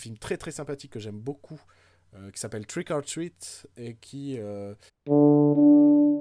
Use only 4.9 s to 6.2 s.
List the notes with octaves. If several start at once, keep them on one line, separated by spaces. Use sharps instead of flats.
D3
D4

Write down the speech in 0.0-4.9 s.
film très très sympathique que j'aime beaucoup, euh, qui s'appelle Trick or Treat, et qui euh,